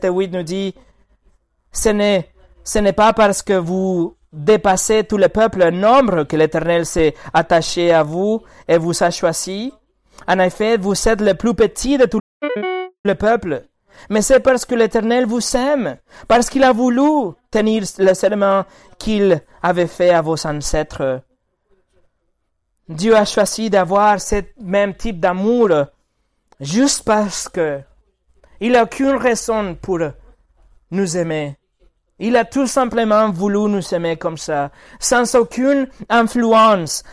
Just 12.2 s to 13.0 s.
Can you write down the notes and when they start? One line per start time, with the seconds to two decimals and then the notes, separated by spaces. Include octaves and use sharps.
12.43 D4
12.49 B4
12.56 G#3
12.62 F#4